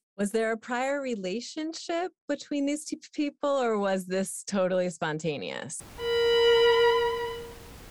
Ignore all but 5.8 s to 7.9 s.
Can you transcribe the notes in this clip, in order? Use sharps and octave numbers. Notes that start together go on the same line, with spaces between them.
A#4 B5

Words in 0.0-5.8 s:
Was there a prior relationship between these two people, or was this totally spontaneous?